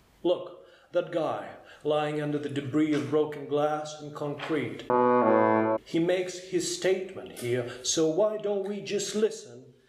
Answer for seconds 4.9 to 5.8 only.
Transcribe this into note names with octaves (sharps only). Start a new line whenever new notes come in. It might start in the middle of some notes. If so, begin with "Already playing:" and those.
Already playing: B2
A2